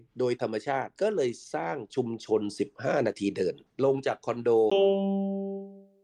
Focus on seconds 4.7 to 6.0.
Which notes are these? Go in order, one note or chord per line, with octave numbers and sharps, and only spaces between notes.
G3